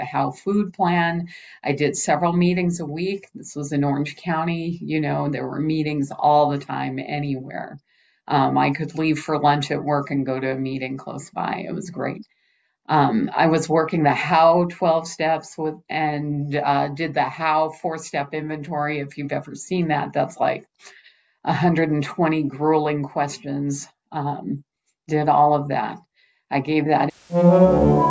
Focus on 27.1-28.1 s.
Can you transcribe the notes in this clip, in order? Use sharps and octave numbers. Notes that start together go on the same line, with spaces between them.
F3
F#3
D2
D3
E4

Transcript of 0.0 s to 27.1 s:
HOW food plan. I did several meetings a week. This was in Orange County. You know, there were meetings all the time, anywhere. Um, I could leave for lunch at work and go to a meeting close by. It was great. Um, I was working the HOW 12 steps with and uh, did the HOW four step inventory. If you've ever seen that, that's like 120 grueling questions. Um, did all of that. I gave that